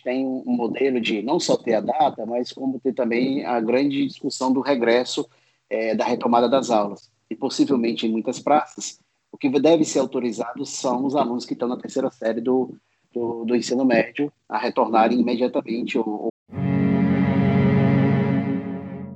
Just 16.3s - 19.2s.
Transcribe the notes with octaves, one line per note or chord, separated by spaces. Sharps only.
F#2 A2 C#3 G3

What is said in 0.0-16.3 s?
tem um modelo de não só ter a data, mas como ter também a grande discussão do regresso é, da retomada das aulas. E possivelmente em muitas praças, o que deve ser autorizado são os alunos que estão na terceira série do, do, do ensino médio a retornarem imediatamente ou